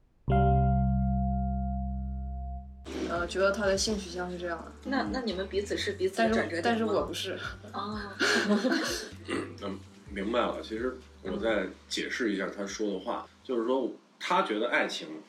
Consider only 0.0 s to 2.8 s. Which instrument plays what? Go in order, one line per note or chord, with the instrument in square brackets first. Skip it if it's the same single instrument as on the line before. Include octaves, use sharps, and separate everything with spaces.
[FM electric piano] C2 G3 F5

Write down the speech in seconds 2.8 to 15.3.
呃，觉得他的性取向是这样的，那那你们彼此是彼此转折点是但是我不是，啊，嗯，明白了。其实我再解释一下他说的话，就是说他觉得爱情